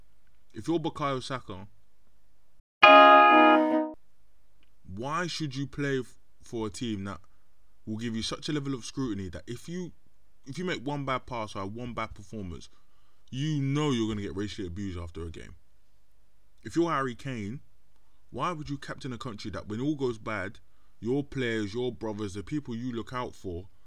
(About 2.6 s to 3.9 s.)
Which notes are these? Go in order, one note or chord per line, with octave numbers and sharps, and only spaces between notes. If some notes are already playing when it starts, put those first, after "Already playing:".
C#4 F4 G#4 D#5
B3 D#4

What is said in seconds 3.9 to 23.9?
why should you play for a team that will give you such a level of scrutiny that if you if you make one bad pass or one bad performance, you know you're going to get racially abused after a game. If you're Harry Kane, why would you captain a country that when all goes bad, your players, your brothers, the people you look out for